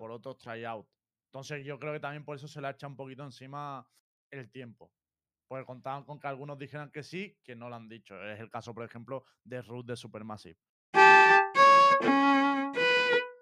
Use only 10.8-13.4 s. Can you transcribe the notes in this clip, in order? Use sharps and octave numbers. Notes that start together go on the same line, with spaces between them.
G4 A5
C#5
C#4
B4